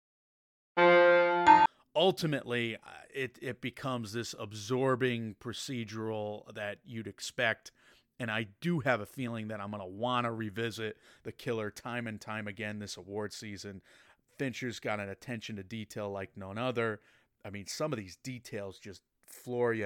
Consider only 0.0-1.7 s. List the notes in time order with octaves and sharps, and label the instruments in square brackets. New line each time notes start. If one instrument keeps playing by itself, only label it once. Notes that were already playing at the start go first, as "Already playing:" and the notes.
[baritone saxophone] F3
[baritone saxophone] D#4 [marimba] A5